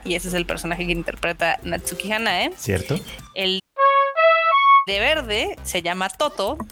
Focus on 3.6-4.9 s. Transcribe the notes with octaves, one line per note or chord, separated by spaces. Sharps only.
C#5
E5
C#6